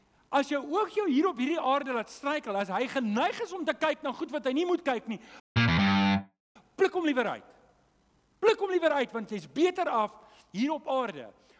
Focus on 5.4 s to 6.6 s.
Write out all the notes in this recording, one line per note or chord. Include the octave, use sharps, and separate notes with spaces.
A#2
E2
G2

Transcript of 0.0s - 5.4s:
as jou oog jou hier op hierdie aarde laat struikel, as hy geneig is om te kyk na goed wat hy nie moet kyk nie,